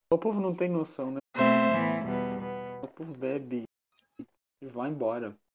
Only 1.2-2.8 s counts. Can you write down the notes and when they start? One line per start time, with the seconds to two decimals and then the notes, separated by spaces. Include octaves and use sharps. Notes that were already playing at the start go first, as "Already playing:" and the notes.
1.36 B2 A3 C4 C5 E5
1.71 A2 E3 B3
2.04 E2 B2 G3 B3
2.39 B2 B3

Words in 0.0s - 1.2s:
O povo não tem noção, né?